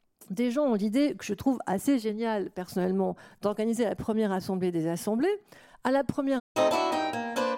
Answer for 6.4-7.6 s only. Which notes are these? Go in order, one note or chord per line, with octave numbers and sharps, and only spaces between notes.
D2 A3 C4 D#4 A4 D#5
D4 E4 F#4 E5
G2 D#4 G5
A#3
A#3 D4 B4 C5 D5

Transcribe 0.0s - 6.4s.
des gens ont l'idée, que je trouve assez géniale personnellement, d'organiser la première assemblée des assemblées. À la première